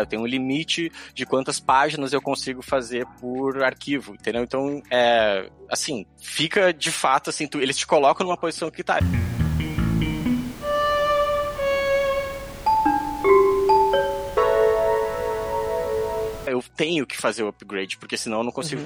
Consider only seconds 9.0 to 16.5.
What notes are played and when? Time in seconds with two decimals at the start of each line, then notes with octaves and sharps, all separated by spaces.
9.01 F2
9.13 A#2
9.39 D#2
9.59 D#3
9.78 A1
10.01 D#3
10.26 B3
10.64 D5
11.58 C#5
12.66 A5
12.86 D4
13.24 F#4 G4
13.69 A5
13.93 C#5
14.37 A4 B4 C#5 E5 A#5